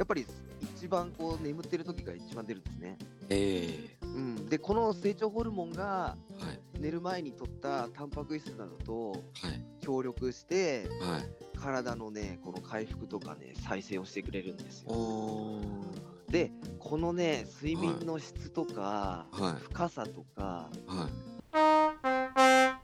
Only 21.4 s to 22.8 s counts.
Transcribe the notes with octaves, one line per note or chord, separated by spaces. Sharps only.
D#4
C4
C4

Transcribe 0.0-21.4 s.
やっぱり一番こう眠ってる時が一番出るんですね。ええうん、で、この成長ホルモンがはい寝る前に取ったタンパク質などとはい協力して、はい。体のね、この回復とかね、再生をしてくれるんですよ。で、このね、睡眠の質とか、はい深さとか、はい。